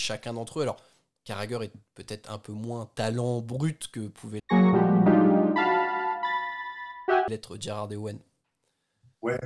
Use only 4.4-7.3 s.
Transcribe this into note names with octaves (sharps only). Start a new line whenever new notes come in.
F#3 A#3 G#4 C#6 A#6
A#2 F3 G3 G#3 F#4 G4
F#3 G#3 D4 D#4 F4 G4
F#4 F5 A5 B5
B5 A6
F#4 G4 E5 F#5 G#5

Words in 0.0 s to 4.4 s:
chacun d'entre eux? Alors, Carragher est peut-être un peu moins talent brut que pouvait